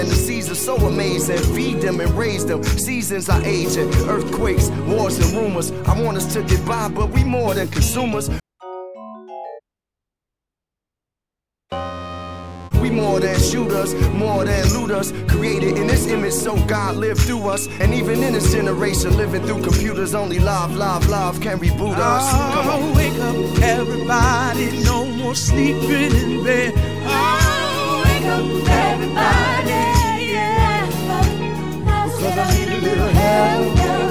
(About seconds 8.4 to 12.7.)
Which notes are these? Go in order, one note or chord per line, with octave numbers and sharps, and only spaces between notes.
F#4 C#5 F5 F#5 A#5 D#6
C#5
A3 E5 F#5 B5 C6
F#4
C5 E5 F5 G5 G#5
A4 A#4 D5
F2 C4 C#5 D#5